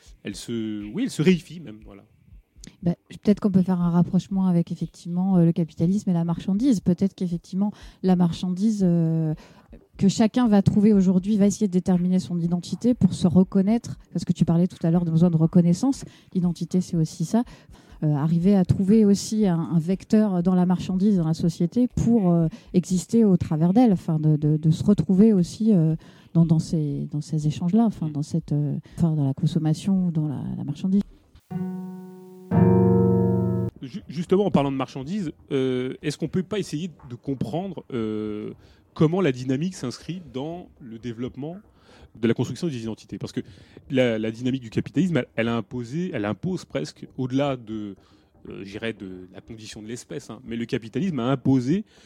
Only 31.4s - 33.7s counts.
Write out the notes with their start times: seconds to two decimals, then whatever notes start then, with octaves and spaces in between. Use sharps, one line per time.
31.50 F#3
32.51 F#2 A#2 F3 F#3 A3 C4